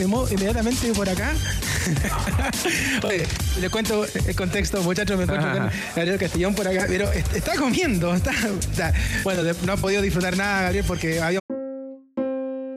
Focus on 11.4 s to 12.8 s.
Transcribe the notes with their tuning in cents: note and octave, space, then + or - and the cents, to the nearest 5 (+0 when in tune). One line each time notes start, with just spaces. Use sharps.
C4 +35
C4 +15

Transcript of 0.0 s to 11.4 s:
inmediatamente por acá. Le cuento el contexto, muchachos, me encuentro con Gabriel Castellón por acá, pero est- está comiendo, está, está- bueno, no ha podido disfrutar nada, Gabriel, porque había